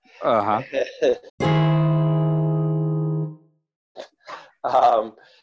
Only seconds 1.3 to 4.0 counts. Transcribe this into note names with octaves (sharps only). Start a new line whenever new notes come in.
D#3 E4 G#4 C5